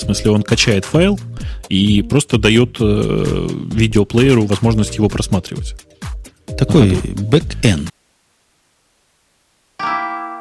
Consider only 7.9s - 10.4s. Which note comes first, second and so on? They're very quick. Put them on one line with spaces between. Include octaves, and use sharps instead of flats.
G4 A#3 E4